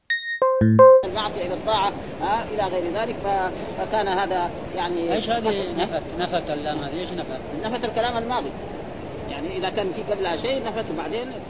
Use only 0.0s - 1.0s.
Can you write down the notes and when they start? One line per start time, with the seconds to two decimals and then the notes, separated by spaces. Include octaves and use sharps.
0.10 A#6
0.42 C5
0.61 A2
0.79 C5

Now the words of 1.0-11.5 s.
المعصية إلى الطاعة ها إلى غير ذلك. فكان هذا يعني إيش هذه نفت نفت اللام هذه إيش نفت؟ نفت الكلام الماضي. يعني إذا كان في قبلها شيء نفته بعدين